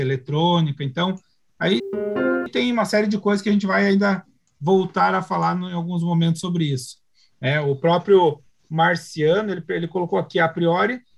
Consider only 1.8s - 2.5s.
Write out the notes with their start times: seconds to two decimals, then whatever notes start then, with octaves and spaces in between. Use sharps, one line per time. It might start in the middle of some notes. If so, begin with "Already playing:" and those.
Already playing: G4
1.93 G#3
2.15 C4 F4 C5